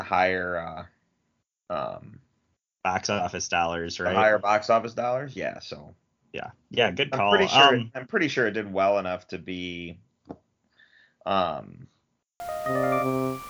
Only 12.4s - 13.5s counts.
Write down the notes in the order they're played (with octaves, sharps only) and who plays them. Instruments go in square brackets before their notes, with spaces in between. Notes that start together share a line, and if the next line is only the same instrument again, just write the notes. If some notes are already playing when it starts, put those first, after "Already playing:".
Already playing: [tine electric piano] F5
D#5
[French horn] C3 [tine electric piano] D#5
[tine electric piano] D5
F5
D6
[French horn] C3